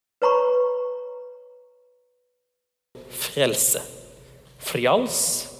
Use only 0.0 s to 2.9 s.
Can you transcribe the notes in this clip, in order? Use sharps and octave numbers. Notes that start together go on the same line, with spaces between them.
B4 C#5 A#5 B5 C#6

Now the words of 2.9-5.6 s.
frelse. Frials,